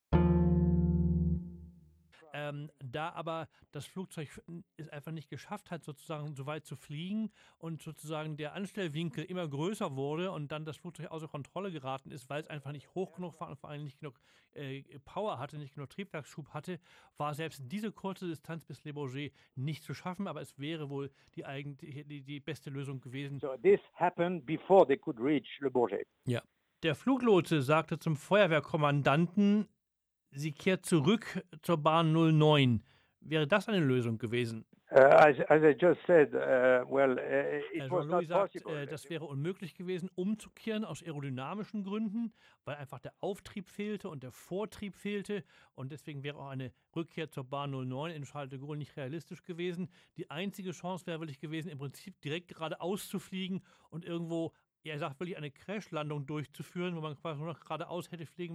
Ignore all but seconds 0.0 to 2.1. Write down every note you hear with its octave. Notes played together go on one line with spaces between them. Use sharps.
D#2 F3